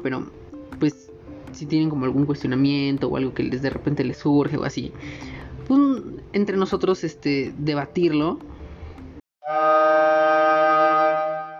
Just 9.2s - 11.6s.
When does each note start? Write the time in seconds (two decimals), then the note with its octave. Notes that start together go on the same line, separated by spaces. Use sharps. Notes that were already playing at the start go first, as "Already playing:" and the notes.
9.45 D#5 G5